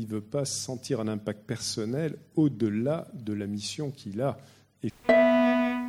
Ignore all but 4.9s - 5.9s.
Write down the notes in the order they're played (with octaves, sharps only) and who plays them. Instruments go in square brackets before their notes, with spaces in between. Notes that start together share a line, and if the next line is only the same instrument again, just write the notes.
[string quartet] B3 [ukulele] E5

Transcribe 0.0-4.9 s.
ne veut pas sentir un impact personnel au-delà de la mission qu'il a? Et